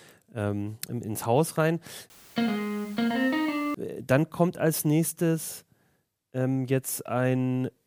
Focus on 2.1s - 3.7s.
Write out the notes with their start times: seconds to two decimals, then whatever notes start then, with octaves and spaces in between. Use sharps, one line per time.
2.38 A#3
2.48 G#3
2.98 A#3
3.10 A#3
3.15 C4
3.32 D#4
3.48 D4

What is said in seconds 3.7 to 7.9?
Dann kommt als nächstes ähm, jetzt ein